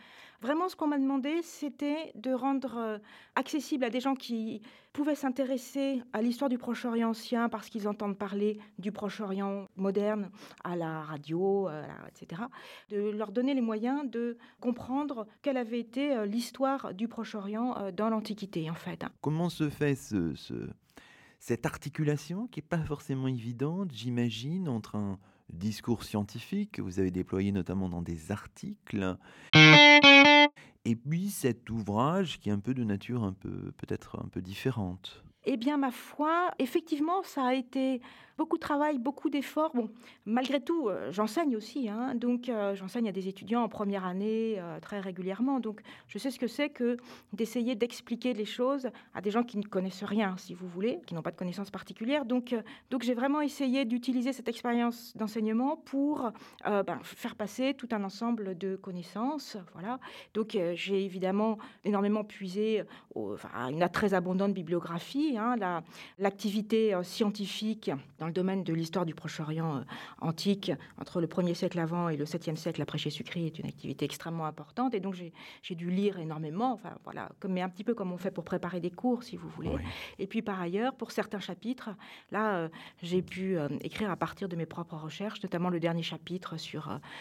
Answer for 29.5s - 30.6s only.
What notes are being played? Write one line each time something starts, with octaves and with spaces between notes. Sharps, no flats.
D#3
D4
C#4
D4